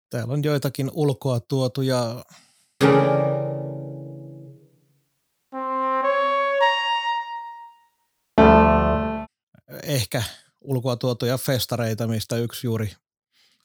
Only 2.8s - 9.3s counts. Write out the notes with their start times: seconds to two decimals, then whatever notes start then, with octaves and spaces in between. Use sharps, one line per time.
2.81 C#3 E3 A3 D4 G4 A#4
5.54 C4
6.03 C#5
6.61 A#5
8.38 D2 F3 G3 A3